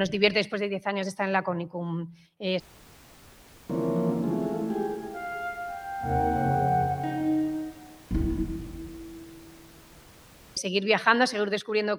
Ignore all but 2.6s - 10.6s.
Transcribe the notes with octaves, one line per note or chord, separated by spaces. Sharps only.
D3 E3 F3 A#3 C4 C#4
G#3 A3 E4 F4
G4 G#4
F5
G5
D#2 C3 A#3 F#5
F2 C#3
D#4
D#3 E4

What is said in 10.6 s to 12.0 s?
seguir viajando, seguir descubriendo